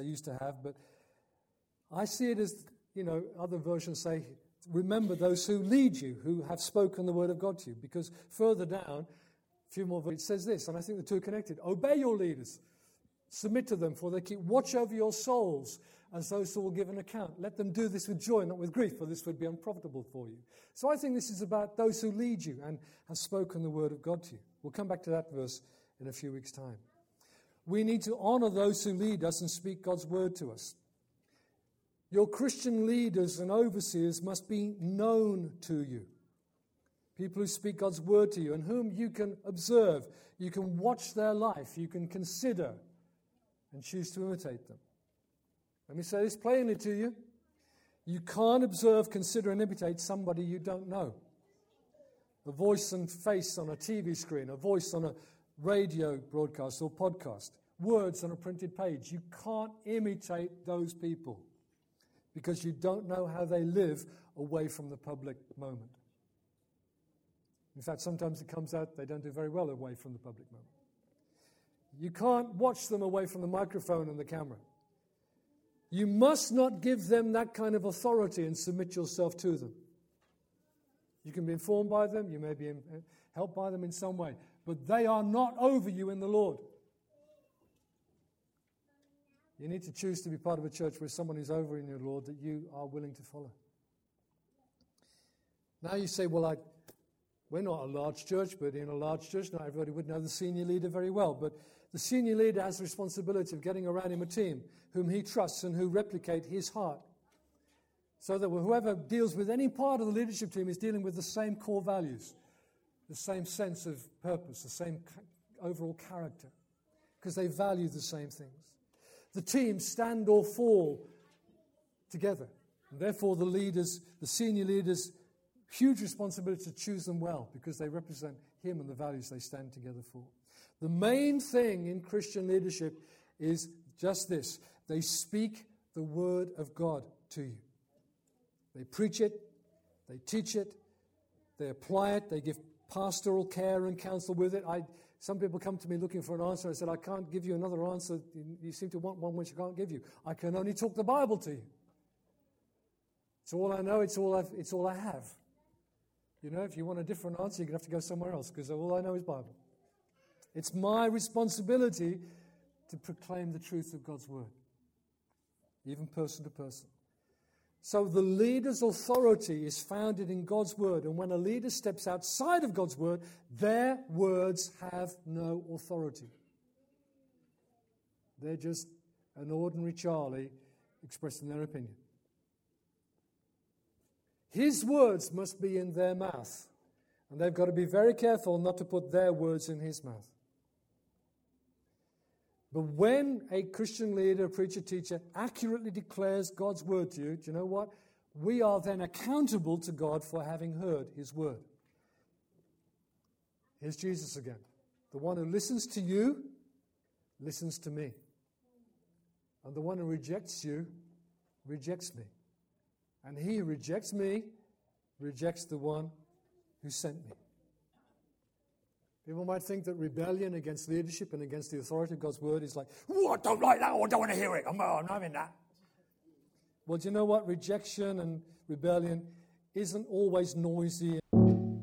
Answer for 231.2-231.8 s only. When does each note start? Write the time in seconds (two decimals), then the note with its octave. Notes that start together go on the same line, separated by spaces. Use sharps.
231.33 A2 F#3